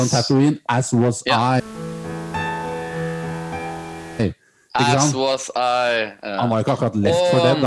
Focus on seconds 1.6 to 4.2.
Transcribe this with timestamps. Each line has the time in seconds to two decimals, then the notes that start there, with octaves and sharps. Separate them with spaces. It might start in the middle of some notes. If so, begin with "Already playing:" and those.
Already playing: A3
1.75 E3
2.04 E2
2.34 E2 A5
2.63 B3
2.93 E3
3.23 E2
3.52 E2 G5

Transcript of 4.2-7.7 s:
I. As was I. Uh, Han var ikke akkurat left for Og- dead.